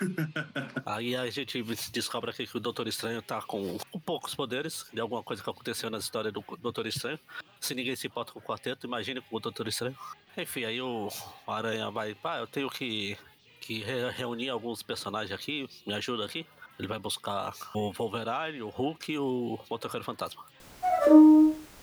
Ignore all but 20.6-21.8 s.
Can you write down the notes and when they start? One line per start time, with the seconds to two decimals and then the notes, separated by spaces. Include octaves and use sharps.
20.83 F#5
20.91 E5
21.00 D5
21.08 D#4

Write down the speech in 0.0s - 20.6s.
Aí a gente descobre aqui que o Doutor Estranho tá com, com poucos poderes de alguma coisa que aconteceu na história do Doutor Estranho. Se ninguém se importa com o quarteto, imagine com o Doutor Estranho. Enfim, aí o Aranha vai, pá, eu tenho que, que re- reunir alguns personagens aqui, me ajuda aqui. Ele vai buscar o Wolverine, o Hulk e o Motoqueiro Fantasma.